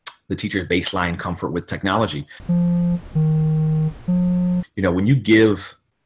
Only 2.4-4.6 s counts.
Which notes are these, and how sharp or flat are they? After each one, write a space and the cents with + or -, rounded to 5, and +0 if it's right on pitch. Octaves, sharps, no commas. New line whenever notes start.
F3 -5
D#3 +5
F3 +45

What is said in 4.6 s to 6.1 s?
You know, when you give